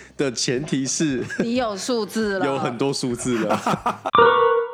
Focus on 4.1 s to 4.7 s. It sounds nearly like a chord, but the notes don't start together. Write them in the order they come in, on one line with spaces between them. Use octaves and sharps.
D6 A#4 B4 C#6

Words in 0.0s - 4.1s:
的前提是你有数字了， 有很多数字了。